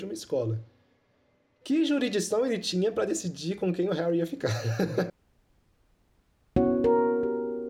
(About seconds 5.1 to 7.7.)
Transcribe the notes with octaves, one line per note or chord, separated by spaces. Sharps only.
B3 C#4 E4 F#4 C#5 F#5
A#4
G4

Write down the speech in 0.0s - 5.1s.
uma escola. Que jurisdição ele tinha para decidir com quem o Harry ia ficar?